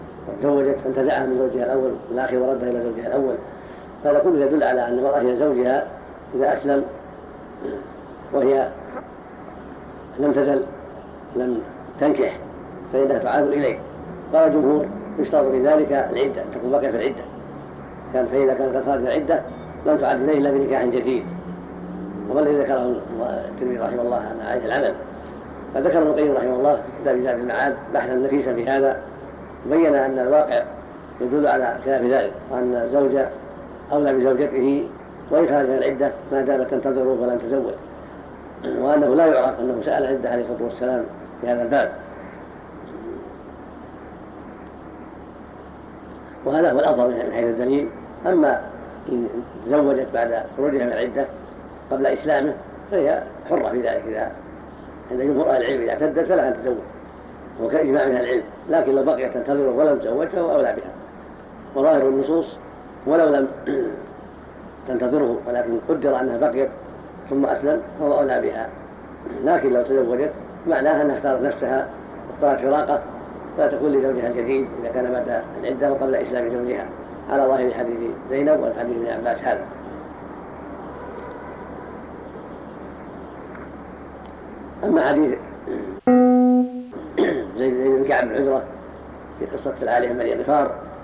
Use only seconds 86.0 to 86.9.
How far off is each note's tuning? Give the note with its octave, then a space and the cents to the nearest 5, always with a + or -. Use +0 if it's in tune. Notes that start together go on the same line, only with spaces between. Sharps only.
B3 +20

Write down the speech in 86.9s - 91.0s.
زيد بن كعب بن عزرة في قصة العالية من غفار